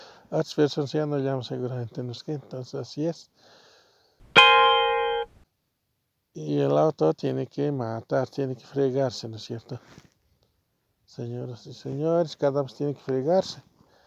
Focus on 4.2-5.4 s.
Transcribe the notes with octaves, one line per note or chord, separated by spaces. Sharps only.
A#4 C5 G#5 C6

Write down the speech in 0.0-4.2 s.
otras personas ya no llaman seguramente, ¿no es que? Entonces así es.